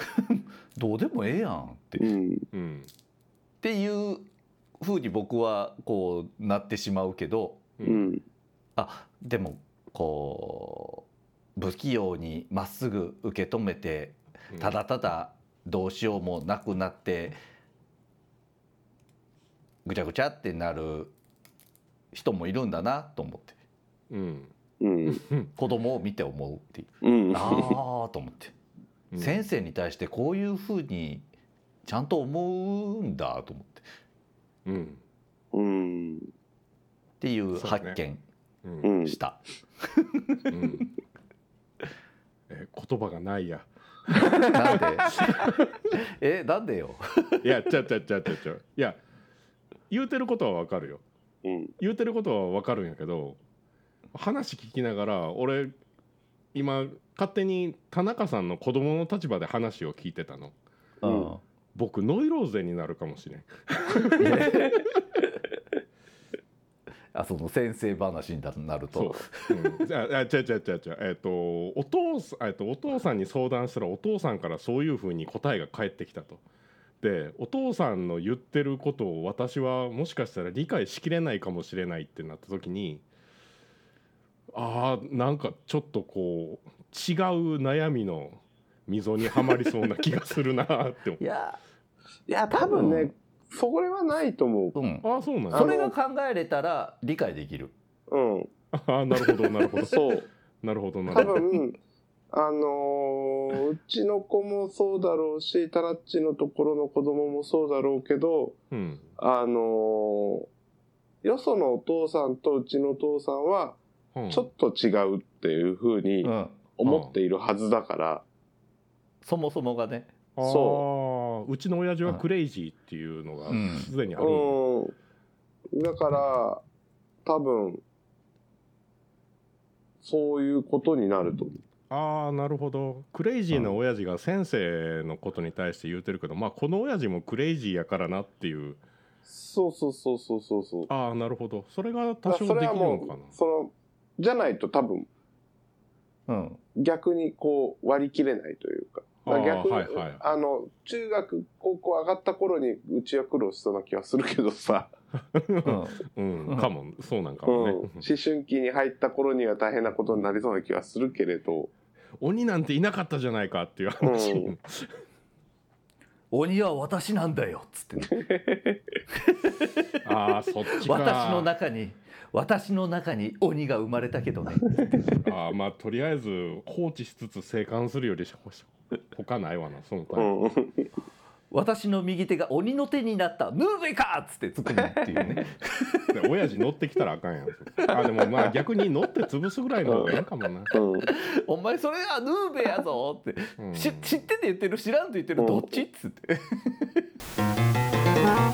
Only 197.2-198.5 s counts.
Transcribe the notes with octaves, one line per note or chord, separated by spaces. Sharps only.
G#2
A#2
B2
A#2 D3
F3
D#3
G#3
D3
B2 A#3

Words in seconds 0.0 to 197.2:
どうでもええやんって,、っうん。うん。ていうふうに僕はこうなってしまうけどううん。んあでもこう不器用にまっすぐ受け止めてただただどうしようもなくなってぐちゃぐちゃってなる人もいるんだなと思って。うん。うん子供を見て思うっていう。うん。ああと思って、うん。先生に対してこういうふうにちゃんと思うんだと思って。っうん。うんていう発見した、うん。え言葉がないやなんで？えなんでよ？いやちゃうちゃうちゃうちゃうちゃういや言うてることはわかるよ。うん。言うてることはわかるんやけど話聞きながら俺今勝手に田中さんの子供の立場で話を聞いてたの。うん。僕ノイローゼになるかもしれんあその先生話になるそう。と、うん、じゃああ違う違う違う違う。えっ、とお父さんえっとお父さんに相談したらお父さんからそういうふうに答えが返ってきたと。でお父さんの言ってることを私はもしかしたら理解しきれないかもしれないってなった時にあーなんかちょっとこう違う悩みの溝にはまりそうな気がするなって思いやいや、多分ね、それはないと思う。んうああそうなんそだれが考えれたら理解できる。う。うん。ああなるほどなるほど。そう。なるほどな多るほど。分、あのーうちの子もそうだろうし、タラッチのところの子供もそうだろうけど、うん。あのーよそのお父さんとうちのお父さんは、うん。ちょっと違うっていうふうにうん。思っているはずだから、そもそもがね。そううちの親父はクレイジーっていうのがうんすでにあるんだうん。だから、多分、そういうことになると思う。ああなるほどクレイジーな親父が先生のことに対して言うてるけど、まあこの親父もクレイジーやからなっていうそうそうそうそうそうそう。ああなるほどそれが多少できるのかなう、その、じゃないと多分、うん逆にこう割り切れないというか。逆に、はいはい。あの、中学、高校上がった頃にうちは苦労しそうな気がするけどさ、うん。うん。かも。そうなんかうん、もね、思春期に入った頃には大変なことになりそうな気がするけれど、鬼なんていなかったじゃないかっていう話、うん。鬼は私なんだよっつって。ねああそっちか。私の中に私の中に鬼が生まれたけどね。ああまあとりあえず放置しつつ生還するよりし他ないわなそのタイプ。うん、私の右手が鬼の手になった。ヌーベかっつって突っ込むっていうね。で親父乗ってきたらあかんやん。あでもまあ逆に乗って潰すぐらいの方がいいかもな、うん、お前それはヌーベやぞって、うん。し知ってて言ってる知らんと言ってるうん。どっちっつって